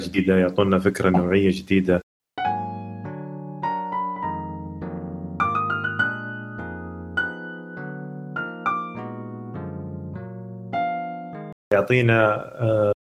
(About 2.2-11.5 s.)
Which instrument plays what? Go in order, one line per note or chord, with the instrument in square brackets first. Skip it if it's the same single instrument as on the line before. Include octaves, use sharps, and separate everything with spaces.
[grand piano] F#5
[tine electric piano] G#2 F#3 A#3 [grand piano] G#5
[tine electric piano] D3 F#3 D4
[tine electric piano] F#3 D4 F#4 A#4 [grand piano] A#5
[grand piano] B5
B5
[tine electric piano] F2 D#3 G#3 D#4 [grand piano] A#5
[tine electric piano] F2 D#3 F#3 A#3
[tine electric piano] G#2 D#3 A#3 F4 [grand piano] D6
[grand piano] D#6
F6
F#6
[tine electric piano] A#2 G#3 D4 G#4 [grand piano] F#6
[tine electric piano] F2 F3 A#3 D#4 G#4
[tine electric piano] F3 B3 D#4 G#4 B4 [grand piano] F#6
[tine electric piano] D3 F#3 B3
[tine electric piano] F3 A#3 D#4 [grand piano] F6
[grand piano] D6
[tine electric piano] A#2 G#3 B3 D#4 F#4
F#2 D3 F3 G#3
A#2 F#3 A#3
[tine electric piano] F3 B3 D4 [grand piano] F5
[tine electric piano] D#3 G#3